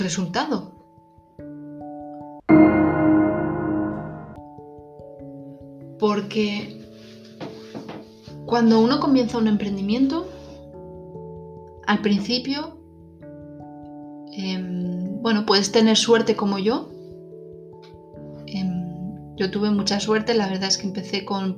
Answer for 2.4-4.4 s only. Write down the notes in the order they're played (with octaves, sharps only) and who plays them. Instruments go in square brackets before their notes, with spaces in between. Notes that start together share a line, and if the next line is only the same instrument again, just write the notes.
[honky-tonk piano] F1 A#1 D#3 G#3 F4 C7